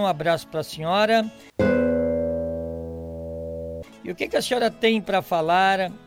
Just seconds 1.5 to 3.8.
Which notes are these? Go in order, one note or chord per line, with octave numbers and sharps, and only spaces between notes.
E2 B4 C5